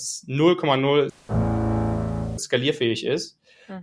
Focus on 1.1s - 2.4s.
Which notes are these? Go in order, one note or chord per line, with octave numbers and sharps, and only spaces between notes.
A1 E2